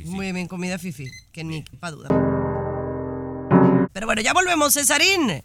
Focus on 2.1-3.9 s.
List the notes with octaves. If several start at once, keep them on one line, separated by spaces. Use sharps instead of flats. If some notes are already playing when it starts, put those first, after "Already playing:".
Already playing: F1 F2 D#3 G#3 D#4
F1 F2 C#3 F#3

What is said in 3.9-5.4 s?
Pero bueno, ya volvemos, Cesarín.